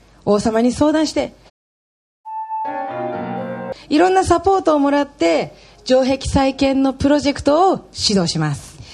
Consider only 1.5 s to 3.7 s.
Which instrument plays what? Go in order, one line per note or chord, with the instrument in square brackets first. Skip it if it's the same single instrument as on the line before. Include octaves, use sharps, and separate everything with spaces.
[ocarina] A5
[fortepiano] C#4 D4 [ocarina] G5
[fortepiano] B2 F4
B1 A#3 A#4
[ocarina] C5